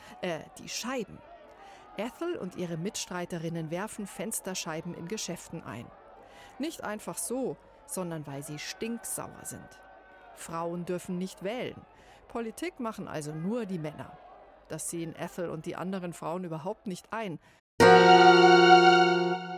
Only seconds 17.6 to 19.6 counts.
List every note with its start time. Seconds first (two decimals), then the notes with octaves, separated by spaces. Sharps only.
17.80 F3 F#4 A#4 F#5 F6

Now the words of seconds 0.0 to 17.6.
äh, die Scheiben. Ethel und ihre Mitstreiterinnen werfen Fensterscheiben in Geschäften ein. Nicht einfach so, sondern weil sie stinksauer sind. Frauen dürfen nicht wählen. Politik machen also nur die Männer. Das sehen Ethel und die anderen Frauen überhaupt nicht ein